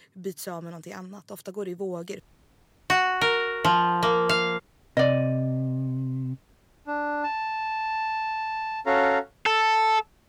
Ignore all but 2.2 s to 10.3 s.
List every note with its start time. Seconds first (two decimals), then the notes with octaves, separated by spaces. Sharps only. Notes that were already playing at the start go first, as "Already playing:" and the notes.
2.90 F#4
3.21 A#4
3.64 F3
4.03 A#3
4.29 F5
4.97 C3 D5 D#5
6.87 D4
7.23 A5
8.86 C#4 F#4 A4 F5 A#5
9.46 A4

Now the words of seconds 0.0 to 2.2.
byts av med någonting annat. Ofta går det i vågor.